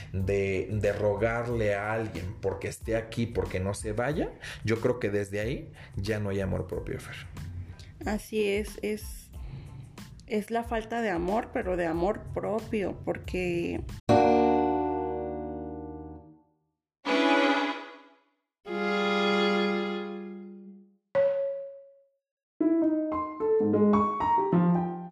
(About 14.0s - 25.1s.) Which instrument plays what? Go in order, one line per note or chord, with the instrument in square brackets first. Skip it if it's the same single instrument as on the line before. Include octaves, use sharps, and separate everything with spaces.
[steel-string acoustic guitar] D#2 A#3 D4 F#4
[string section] C#4 D4 E4 G#4 B4 C#5
[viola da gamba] G3 F4 G#4
[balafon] C#5
[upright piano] E4
D#4
C6
A4
G#2
G#3
C#6
A#5
G4
F3
G5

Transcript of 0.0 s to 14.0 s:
de, rogarle a alguien porque esté aquí, porque no se vaya, yo creo que desde ahí ya no hay amor propio, Fer. Así es, es, es la falta de amor, pero de amor propio, porque